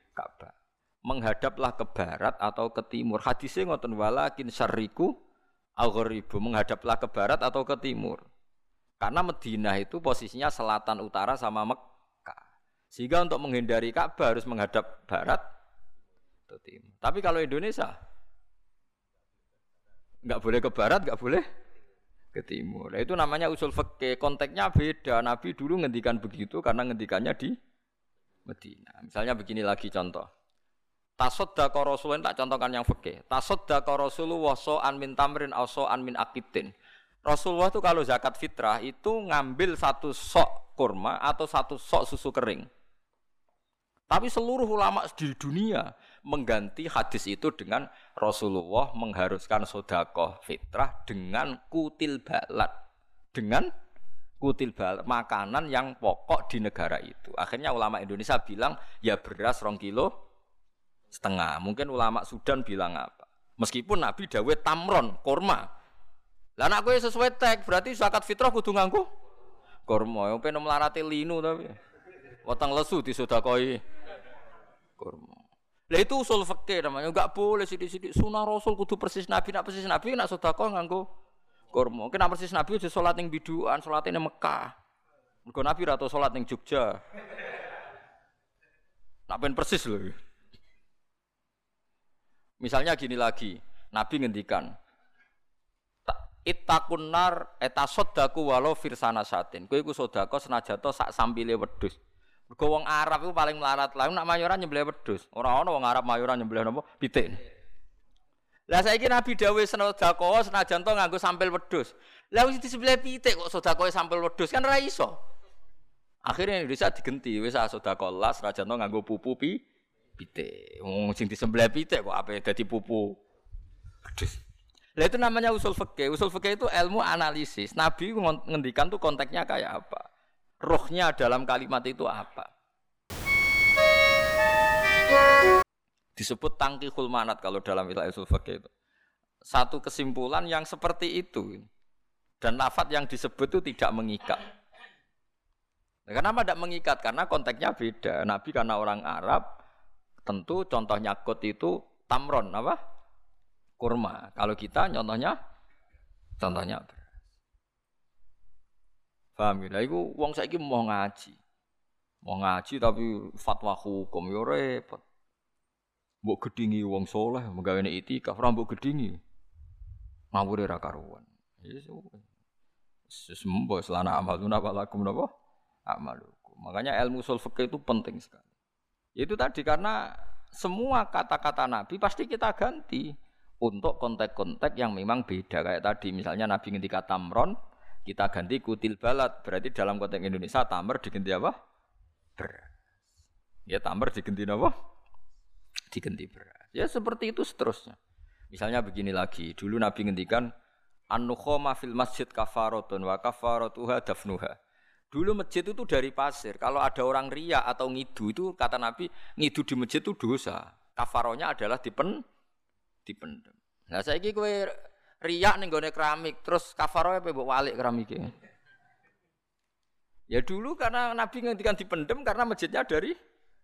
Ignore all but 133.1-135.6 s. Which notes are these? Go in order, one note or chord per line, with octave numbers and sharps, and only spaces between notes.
C#6
C#5 D#5
A5
G4
C#4 B4
F#4